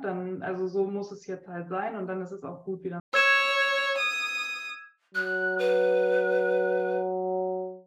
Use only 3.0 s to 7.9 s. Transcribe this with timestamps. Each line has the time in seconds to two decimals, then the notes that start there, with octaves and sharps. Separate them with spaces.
3.14 C#5 E6 G#6 E7
3.98 D#6
5.15 F#3 F#6
5.58 B4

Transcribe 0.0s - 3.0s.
Dann, also so muss es jetzt halt sein und dann ist es auch gut, wieder